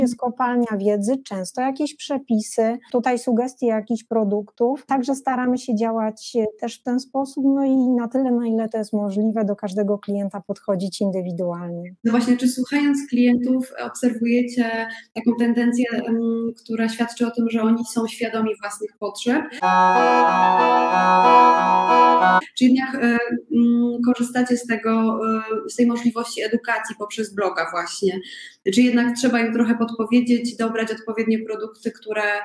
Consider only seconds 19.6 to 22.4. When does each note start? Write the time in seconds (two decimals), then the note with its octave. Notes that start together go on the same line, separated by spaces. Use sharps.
19.62 F#3 G#5
19.95 B3 E4
20.26 F#3 G#5
20.42 A5
20.58 B3 E4 A5
20.75 G#5
20.90 F#3
21.23 B3 E4
21.56 F#3
21.88 B3 E4
22.20 F#3 F#5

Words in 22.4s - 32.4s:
czy jednak e, korzystacie z tego, e, z tej możliwości edukacji poprzez bloga właśnie? Czy jednak trzeba im trochę podpowiedzieć, dobrać odpowiednie produkty, które,